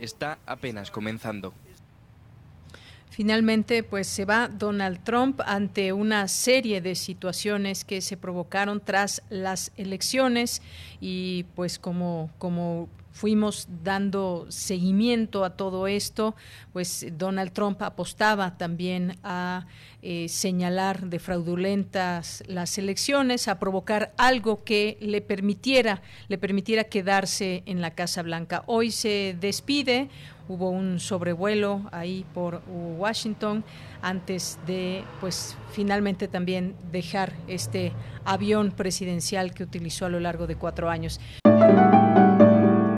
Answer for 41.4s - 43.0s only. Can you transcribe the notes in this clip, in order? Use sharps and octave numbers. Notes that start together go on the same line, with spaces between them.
A2 D5
E5
G3
F#5
A2 G5
G3 F#5
A2 D5
G3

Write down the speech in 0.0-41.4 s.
está apenas comenzando. Finalmente, pues se va Donald Trump ante una serie de situaciones que se provocaron tras las elecciones y pues como, como fuimos dando seguimiento a todo esto, pues Donald Trump apostaba también a eh, señalar de fraudulentas las elecciones, a provocar algo que le permitiera, le permitiera quedarse en la Casa Blanca. Hoy se despide, hubo un sobrevuelo ahí por Washington antes de pues finalmente también dejar este avión presidencial que utilizó a lo largo de cuatro años.